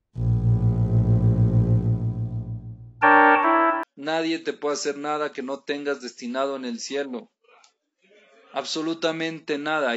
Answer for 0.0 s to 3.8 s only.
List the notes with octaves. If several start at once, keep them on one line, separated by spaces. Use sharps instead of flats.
A#1 A2
D4 A#4 C#5 G5 A5
E4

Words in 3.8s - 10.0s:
nadie te puede hacer nada que no tengas destinado en el cielo. Absolutamente nada.